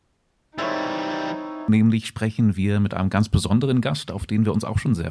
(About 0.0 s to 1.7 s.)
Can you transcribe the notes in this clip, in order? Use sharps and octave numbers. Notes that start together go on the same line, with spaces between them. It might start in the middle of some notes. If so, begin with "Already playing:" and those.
E3 G3 G#3 C4 D#4 E4 A#4 C#5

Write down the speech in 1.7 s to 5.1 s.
Nämlich sprechen wir mit einem ganz besonderen Gast, auf den wir uns auch schon sehr